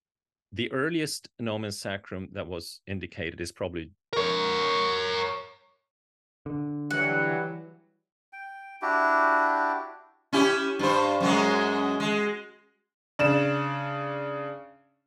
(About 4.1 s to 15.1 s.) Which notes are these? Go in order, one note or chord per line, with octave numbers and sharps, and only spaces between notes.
A#4 C#5
D3
E3 F#3 G3 F#5
G5
D4 E4 F#4 G4
C#4 E4 G4
G2 C5
F#2 F#3 G#3
G#3
C#3 D4 E7